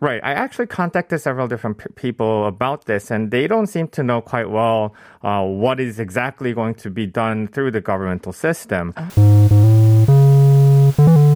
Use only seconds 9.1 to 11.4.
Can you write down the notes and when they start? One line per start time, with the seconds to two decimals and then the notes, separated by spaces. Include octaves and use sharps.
9.17 G#2
9.51 G#2
9.63 A2
10.08 C#3
10.98 D3
11.07 E3
11.16 D3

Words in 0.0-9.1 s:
Right. I actually contacted several different p- people about this, and they don't seem to know quite well uh, what is exactly going to be done through the governmental system.